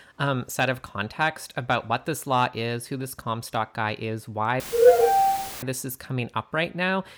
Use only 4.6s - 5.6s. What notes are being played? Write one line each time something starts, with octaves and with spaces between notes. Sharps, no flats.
A#4
B4
F5
A#4
G5